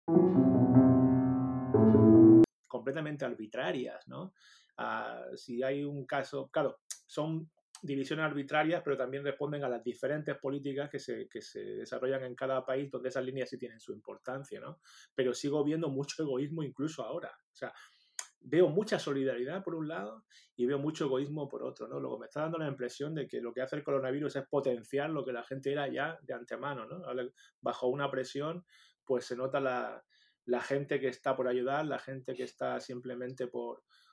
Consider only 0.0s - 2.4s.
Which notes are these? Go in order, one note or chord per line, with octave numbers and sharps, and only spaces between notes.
E3
F#3
C3
B2
C3
A2
A2
B2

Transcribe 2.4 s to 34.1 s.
completamente arbitrarias, ¿no? Ah, si hay un caso, claro, son divisiones arbitrarias, pero también responden a las diferentes políticas que se, que se desarrollan en cada país, donde esas líneas sí tienen su importancia, ¿no? Pero sigo viendo mucho egoísmo incluso ahora. O sea, veo mucha solidaridad por un lado y veo mucho egoísmo por otro, ¿no? Luego me está dando la impresión de que lo que hace el coronavirus es potenciar lo que la gente era ya de antemano, ¿no? Bajo una presión, pues se nota la, la gente que está por ayudar, la gente que está simplemente por,